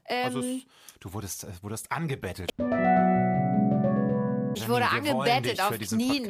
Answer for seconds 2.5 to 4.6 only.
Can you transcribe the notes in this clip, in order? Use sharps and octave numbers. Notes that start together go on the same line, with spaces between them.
B3 D5
E5
F#3
F#5
F#3 E5
B2
C#3
G#3
C#3 D5
C#5
G#3
B4
C#3 B4
B3